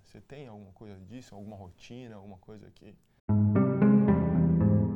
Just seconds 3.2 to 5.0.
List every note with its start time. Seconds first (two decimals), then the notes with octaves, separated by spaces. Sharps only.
3.29 G#2
3.55 C3 G3
3.82 C3 G#3
4.08 E2 G3
4.35 E2
4.61 G#2